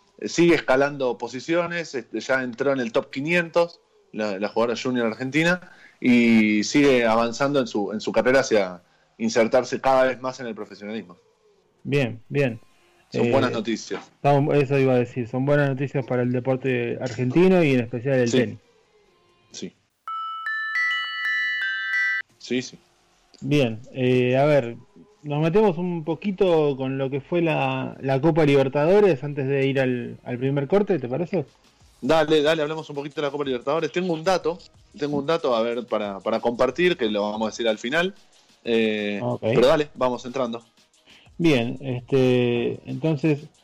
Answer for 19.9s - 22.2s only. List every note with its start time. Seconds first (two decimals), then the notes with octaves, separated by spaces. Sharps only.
20.08 E6
20.46 A6
20.75 B6
20.91 F#7
21.04 E6
21.25 A6
21.62 G6
21.93 B6